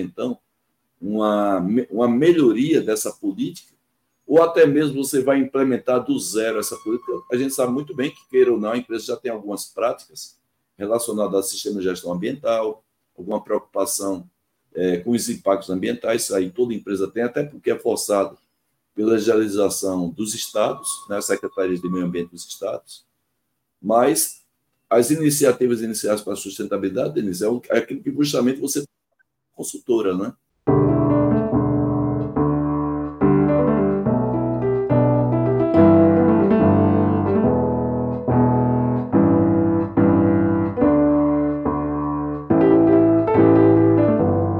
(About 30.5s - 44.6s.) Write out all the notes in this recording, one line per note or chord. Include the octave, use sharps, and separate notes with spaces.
E1 D2 D3 G4
E4
D4
A3
E1 D2 D3
D2 D3
D2 D3 G3
D4
B3
A3
G3
B1 B2 A3
E4
G4
B1 B2 D4
E4
G4
E4
G1 G2 E3 E4
B3
A3
G3
A3
G1 G2 E3
G3
A3
E1 E2 B2 B3
E1 E2 B2
A1 G2 E3
A1 G2 E3
B3
D2 D3 D4
D2 D3
A1 A2 E3 E4
G4
E4
G4
E4
A4
A1 A2 E3 G4
G4
G4
D4
A3
G1 G2 E3 B3